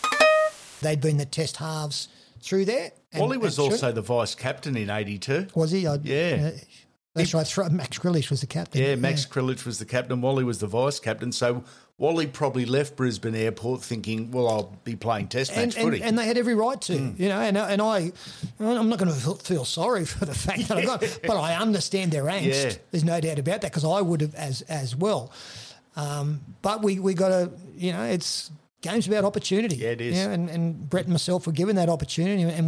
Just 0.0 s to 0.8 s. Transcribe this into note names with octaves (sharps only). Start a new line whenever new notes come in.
D#6
D5
D#5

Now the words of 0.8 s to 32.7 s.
they'd been the test halves through there. And- Wally was and also the vice captain in 82. was he? I, Yeah. That's right. Max Krilich was the captain. Yeah, Max Krilich was the captain. Wally was the vice captain. So Wally probably left Brisbane Airport thinking, "Well, I'll be playing Test match and, and, footy." and they had every right to, Hmm. you know. And, and I, I'm not going to feel sorry for the fact that I got, but I understand their angst. Yeah. There's no doubt about that because I would have as as well. Um, but we we got to, you know, it's games about opportunity. Yeah, it is. You know, and, and Brett and myself were given that opportunity, and